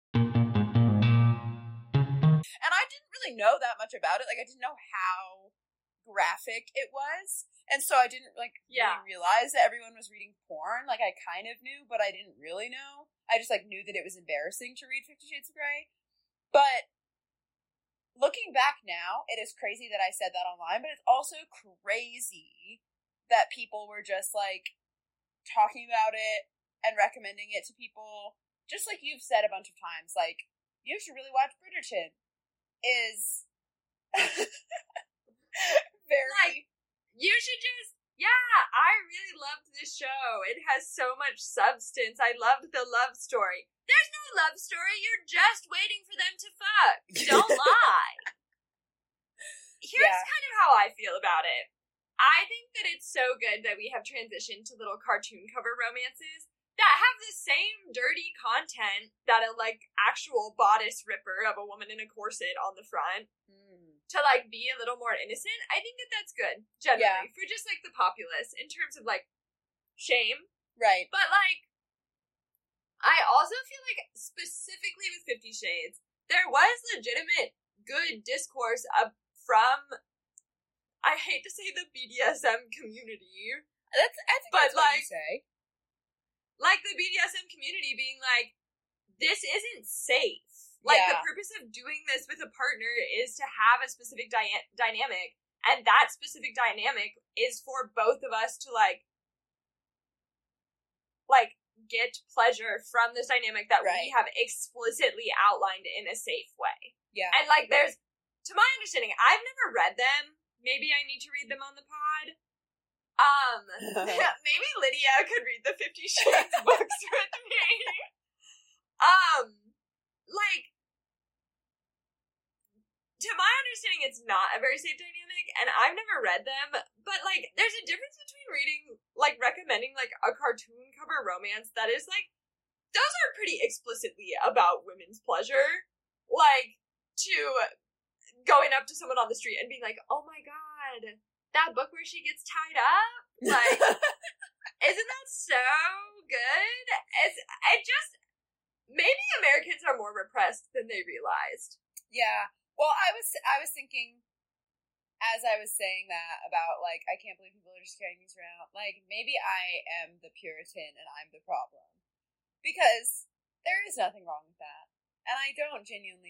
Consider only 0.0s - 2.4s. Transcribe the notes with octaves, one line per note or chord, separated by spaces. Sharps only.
A#2
A#2
G#2
A#2
G#2
A#2
C#3
D#3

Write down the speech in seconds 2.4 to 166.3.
And I didn't really know that much about it. Like, I didn't know how graphic it was. And so I didn't like Yeah. really realize that everyone was reading porn. Like, I kind of knew, but I didn't really know. I just like knew that it was embarrassing to read Fifty Shades of Grey. But looking back now, it is crazy that I said that online, but it's also crazy that people were just like talking about it and recommending it to people, just like you've said a bunch of times. Like, you should really watch Bridgerton. Is very Like- You should just yeah, I really loved this show. It has so much substance. I loved the love story. There's no love story. You're just waiting for them to fuck. Don't lie. Here's Yeah. kind of how I feel about it. I think that it's so good that we have transitioned to little cartoon cover romances that have the same dirty content that a like actual bodice ripper of a woman in a corset on the front Hmm. to like be a little more innocent. I think that that's good generally Yeah. for just like the populace in terms of like shame. right. But like, I also feel like specifically with Fifty Shades, there was legitimate good discourse up from. I hate to say the BDSM community, That's I think But, that's like- say. Like the BDSM community being like, this isn't safe. Like Yeah. the purpose of doing this with a partner is to have a specific dy- dynamic, and that specific dynamic is for both of us to like, like get pleasure from this dynamic that we have explicitly outlined in a safe way. Yeah. And like, there's, to my understanding, I've never read them. Maybe I need to read them on the pod. Um, maybe Lydia could read the Fifty Shades books with me. Um, like to my understanding, it's not a very safe dynamic, and I've never read them. But like, there's a difference between reading, like, recommending like a cartoon cover romance that is like, those are pretty explicitly about women's pleasure, like to going up to someone on the street and being like, "Oh my god, that book where she gets tied up, like, isn't that so good?" It's it just maybe Americans are more repressed than they realized. Yeah. Well, I was I was thinking as I was saying that about like I can't believe people are just carrying these around. Like maybe I am the Puritan and I'm the problem because there is nothing wrong with that, and I don't genuinely